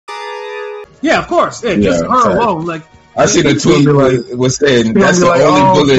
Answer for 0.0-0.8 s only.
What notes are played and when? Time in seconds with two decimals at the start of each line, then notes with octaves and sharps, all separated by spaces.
0.08 G#4 B4 A5 A#5 D6 D#6